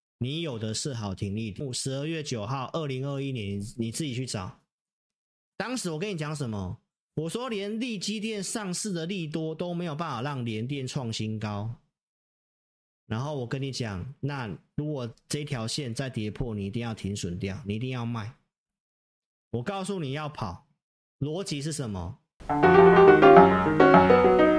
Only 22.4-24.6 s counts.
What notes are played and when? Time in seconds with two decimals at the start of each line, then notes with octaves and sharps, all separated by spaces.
22.49 D3
22.63 F2 F#4
22.74 F2 G4
22.86 F#4
22.92 G#3 G4
23.07 D#3 F#4
23.22 C#4 F4 G4
23.37 F#2
23.51 G#3
23.66 D#3
23.80 C#4 F#4
23.94 F#2
24.10 B3
24.24 F#3
24.39 D#4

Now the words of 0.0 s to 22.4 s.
你有的是好停利点。十二月九号，二零二一年，你自己去找。当时我跟你讲什么？我说连力基电上市的利多都没有办法让联电创新高。然后我跟你讲，那如果这条线再跌破，你一定要停损掉，你一定要卖。我告诉你要跑，逻辑是什么？